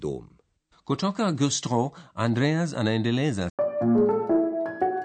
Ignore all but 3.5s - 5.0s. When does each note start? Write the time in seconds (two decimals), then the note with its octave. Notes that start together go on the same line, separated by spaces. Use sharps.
3.59 D5
3.81 A#2
3.95 G#3
4.09 A4
4.29 E4
4.66 G#6
4.81 F#4